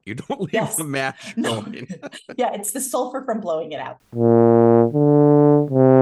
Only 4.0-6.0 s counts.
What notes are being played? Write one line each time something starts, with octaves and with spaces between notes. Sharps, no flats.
A#2
D3
C3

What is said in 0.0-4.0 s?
You don't leave Yes. the match going. yeah, it's the sulfur from blowing it out.